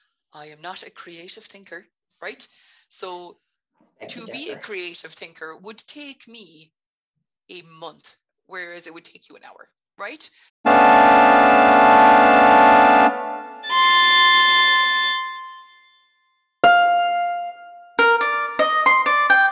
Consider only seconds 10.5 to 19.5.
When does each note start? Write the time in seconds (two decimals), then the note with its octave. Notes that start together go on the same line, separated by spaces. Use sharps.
10.66 A3 B3 C#4 D4 F5 A5
13.69 C6 A6
16.64 F5
17.99 A#4
18.21 D5
18.59 D#5
18.86 C6
19.06 D5
19.30 G5